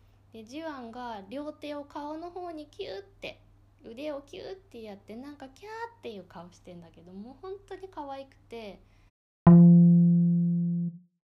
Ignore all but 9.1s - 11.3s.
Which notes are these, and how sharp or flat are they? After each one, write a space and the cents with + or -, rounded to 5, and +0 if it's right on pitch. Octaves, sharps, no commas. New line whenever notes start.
F3 -25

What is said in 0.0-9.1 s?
でジュアンが両手を顔の方にキューって腕をキューってやってなんかキャーっていう顔してんだけどもう本当に可愛くて